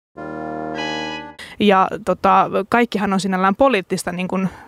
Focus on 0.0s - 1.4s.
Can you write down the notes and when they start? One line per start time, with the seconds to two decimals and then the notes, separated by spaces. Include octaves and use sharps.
0.17 D#2 G3 F4
0.76 D4 G#5 B5